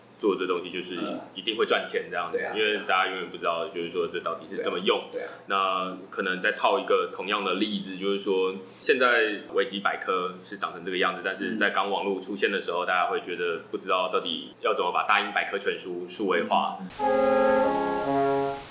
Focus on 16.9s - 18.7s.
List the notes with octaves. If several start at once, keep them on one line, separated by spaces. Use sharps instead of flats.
A3 C4 C#4 G#4 A4
F2 G#3 C#4
C#3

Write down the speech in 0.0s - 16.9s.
做这东西就是嗯一定会赚钱这样子，因为大家永远不知道，就是说这到底是怎么用。对啊，那可能再套一个同样的例子，就是说，现在维基百科是长成这个样子，但是在刚网络出现的时候，大家会觉得不知道到底要怎么把大英百科全书数位化。